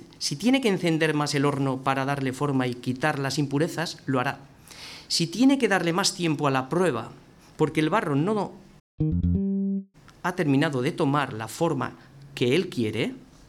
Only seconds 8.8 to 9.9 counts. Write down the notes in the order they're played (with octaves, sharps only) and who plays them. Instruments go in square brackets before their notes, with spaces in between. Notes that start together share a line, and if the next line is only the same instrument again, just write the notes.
[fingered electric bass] D#3
F2
F2
G3